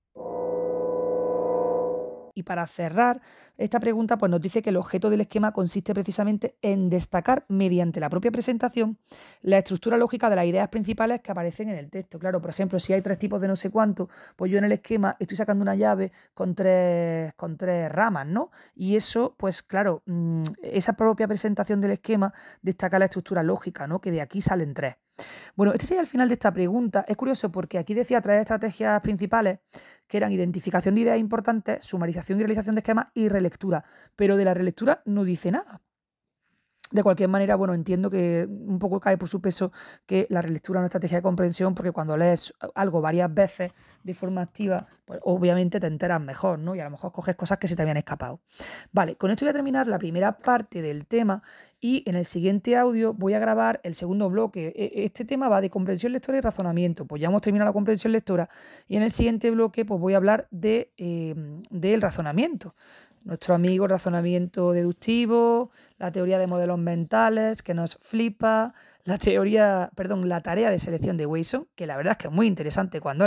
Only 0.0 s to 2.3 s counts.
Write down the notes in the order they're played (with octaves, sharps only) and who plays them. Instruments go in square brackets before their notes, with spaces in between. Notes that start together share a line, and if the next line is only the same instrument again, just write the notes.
[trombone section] A#1 D#2 G#2 B4